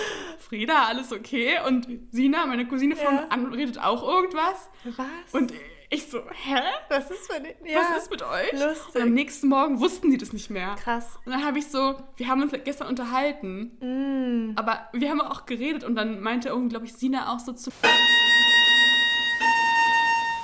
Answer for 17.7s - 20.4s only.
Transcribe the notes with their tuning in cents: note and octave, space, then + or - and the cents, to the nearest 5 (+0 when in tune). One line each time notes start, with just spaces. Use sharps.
A#5 +15
A#5 -25